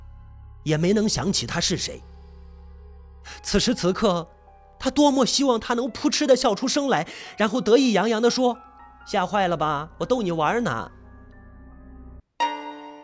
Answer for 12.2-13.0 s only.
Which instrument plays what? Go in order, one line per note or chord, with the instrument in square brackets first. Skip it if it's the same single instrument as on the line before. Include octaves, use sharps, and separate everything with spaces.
[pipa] D3 A#5